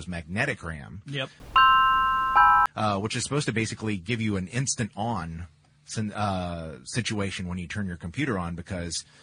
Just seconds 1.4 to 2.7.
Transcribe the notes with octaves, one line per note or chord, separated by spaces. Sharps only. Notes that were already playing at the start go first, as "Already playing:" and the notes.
C6 E6 G6 F7
G#5 B5 E6 G6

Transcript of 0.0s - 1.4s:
is magnetic RAM, Yep.